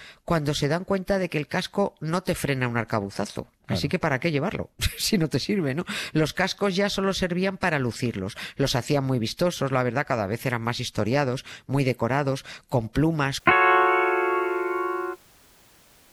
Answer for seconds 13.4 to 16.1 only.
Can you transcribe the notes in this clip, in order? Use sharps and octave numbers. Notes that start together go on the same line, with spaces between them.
F4 F#4 A4 C#5